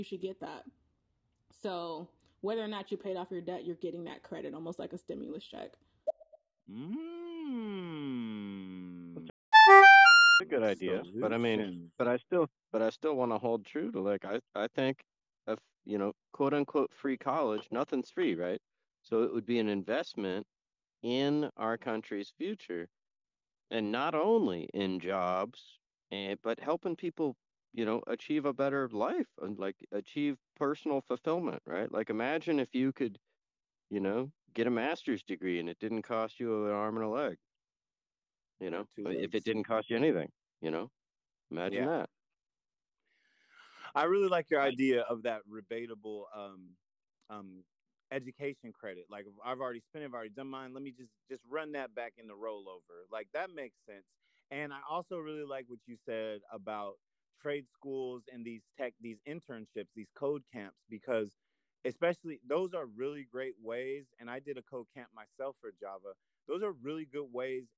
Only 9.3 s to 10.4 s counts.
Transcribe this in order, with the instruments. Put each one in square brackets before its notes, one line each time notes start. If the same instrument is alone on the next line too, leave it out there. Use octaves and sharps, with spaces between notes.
[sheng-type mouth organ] A5
G4
G5
F6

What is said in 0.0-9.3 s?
should get that. So whether or not you paid off your debt, you're getting that credit, almost like a stimulus check. Mm. That's